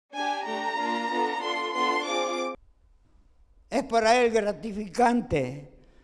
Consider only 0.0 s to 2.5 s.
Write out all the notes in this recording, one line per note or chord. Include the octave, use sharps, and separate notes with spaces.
D4 G4 G#5
A3 D4 G4 A#5
A#3 D4 F4
B3 D4 F4 A4
D4 F4 A4 C6
B3 D4 F4 A4 C6
C4 F4 G#4 D6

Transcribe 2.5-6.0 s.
Es para él gratificante.